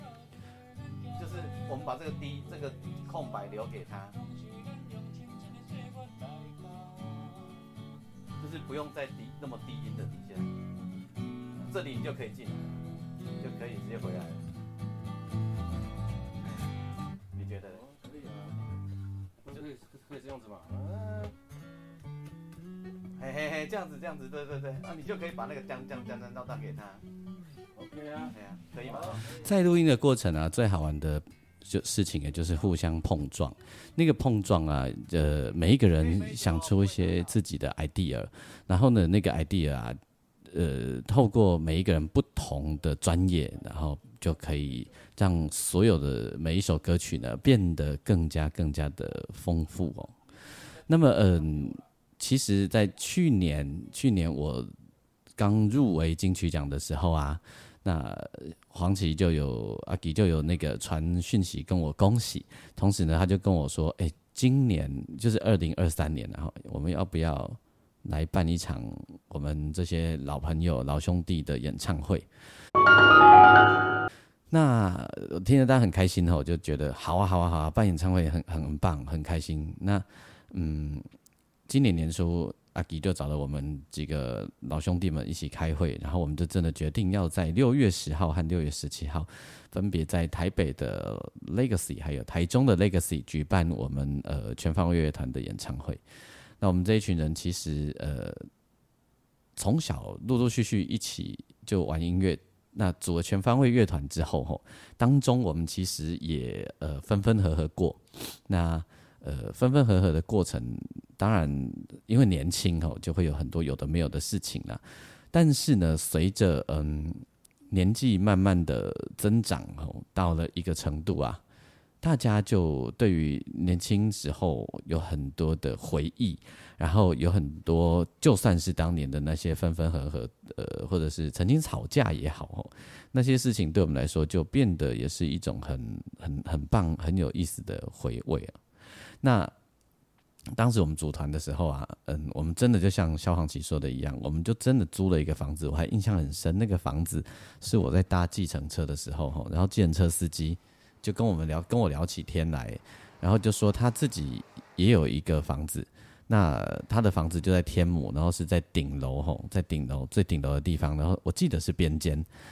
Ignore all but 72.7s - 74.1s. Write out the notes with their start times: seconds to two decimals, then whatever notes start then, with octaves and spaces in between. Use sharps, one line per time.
72.75 C#6
72.86 F6
72.98 F6
73.10 D#6
73.21 G#5
73.32 F#5
73.44 F6
73.55 F#6